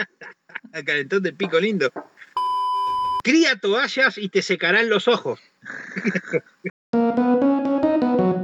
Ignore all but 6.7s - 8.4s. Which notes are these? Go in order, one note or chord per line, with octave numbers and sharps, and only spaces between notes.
A#3
B3
C#4
C#4
D#4
B3
F#3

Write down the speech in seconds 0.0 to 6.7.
Calentón de pico lindo. Cría toallas y te secarán los ojos.